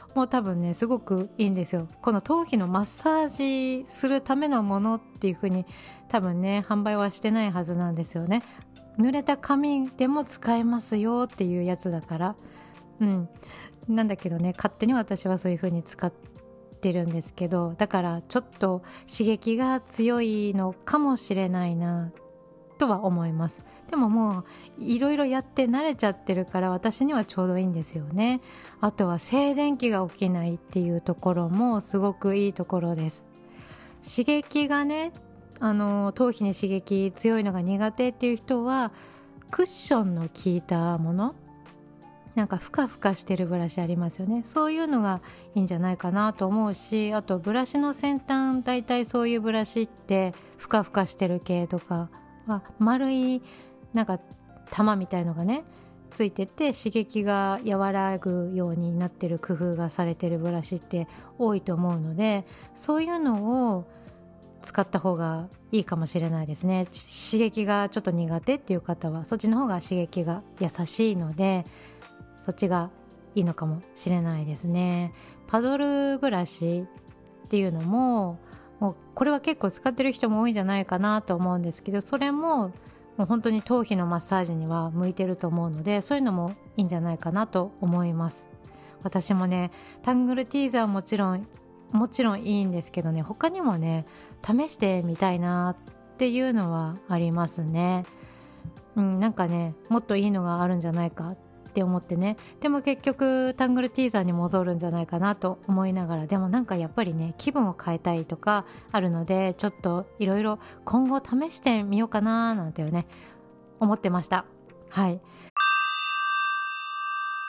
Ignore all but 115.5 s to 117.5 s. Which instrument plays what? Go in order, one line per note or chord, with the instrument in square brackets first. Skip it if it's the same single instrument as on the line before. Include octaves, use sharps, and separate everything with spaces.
[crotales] D6 D#6 G6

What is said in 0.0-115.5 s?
もう多分ねすごくいいんですよ。この頭皮のマッサージするためのものっていう風に多分ね販売はしてないはずなんですよね。濡れた髪でも使えますよっていうやつだから。うん。なんだけどね勝手に私はそういう風に使ってるんですけどだからちょっと刺激が強いのかもしれないな。とは思います。でももういろいろやって慣れちゃってるから私にはちょうどいいんですよね。あとは静電気が起きないっていうところもすごくいいところです。刺激がねあの頭皮に刺激強いのが苦手っていう人はクッションの効いたものなんかふかふかしてるブラシありますよね。そういうのがいいんじゃないかなと思うしあとブラシの先端大体そういうブラシってふかふかしてる系とかは丸いなんか玉みたいのがねついてて刺激が和らぐようになってる工夫がされてるブラシって多いと思うのでそういうのを使った方がいいかもしれないですね。刺激がちょっと苦手っていう方はそっちの方が刺激が優しいのでそっちがいいのかもしれないですね。パドルブラシっていうのももうこれは結構使ってる人も多いんじゃないかなと思うんですけどそれももう本当に頭皮のマッサージには向いてると思うのでそういうのもいいんじゃないかなと思います。私もねタングルティーザーはもちろんもちろんいいんですけどね他にもね試してみたいなっていうのはありますね。うんなんかねもっといいのがあるんじゃないかっって思ってね。でも結局タングルティーザーに戻るんじゃないかなと思いながら。でもなんかやっぱりね気分を変えたいとかあるのでちょっといろいろ今後試してみようかななんてね思ってました。はい。